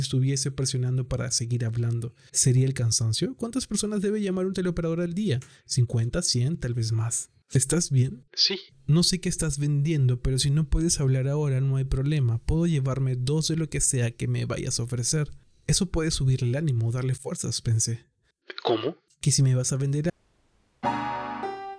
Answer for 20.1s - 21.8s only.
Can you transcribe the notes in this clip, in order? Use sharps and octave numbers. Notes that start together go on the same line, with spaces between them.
D2 B2 D4 G#5 A#5
G4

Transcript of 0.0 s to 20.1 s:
estuviese presionando para seguir hablando. ¿Sería el cansancio? ¿Cuántas personas debe llamar un teleoperador al día? ¿50, 100, tal vez más? ¿Estás bien? Sí. No sé qué estás vendiendo, pero si no puedes hablar ahora no hay problema. Puedo llevarme dos de lo que sea que me vayas a ofrecer. Eso puede subir el ánimo, darle fuerzas, pensé. ¿Cómo? Que si me vas a vender